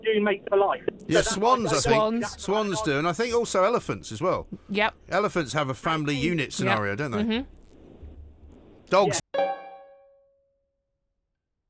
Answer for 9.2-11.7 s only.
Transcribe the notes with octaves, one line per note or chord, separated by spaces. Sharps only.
C#5 G5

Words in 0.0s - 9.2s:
do make for life. So Yeah, that's swans, I why think. Swans. Swans do, and I think also elephants as well. Yep. Elephants have a family unit scenario, don't they? Mhm. Dogs,